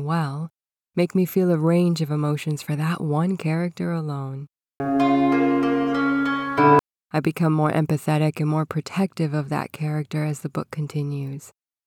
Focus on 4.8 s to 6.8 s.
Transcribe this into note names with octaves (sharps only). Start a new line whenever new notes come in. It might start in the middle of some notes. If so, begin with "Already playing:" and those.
Already playing: C#3
F4
A#3
A#3
C#4
C#4
D3 E4